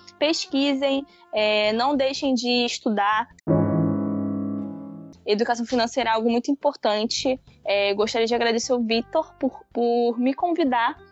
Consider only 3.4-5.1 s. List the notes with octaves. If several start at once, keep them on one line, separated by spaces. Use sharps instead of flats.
G#2 E3 G#3 C#4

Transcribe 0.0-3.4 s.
Pesquisem, é, não deixem de estudar.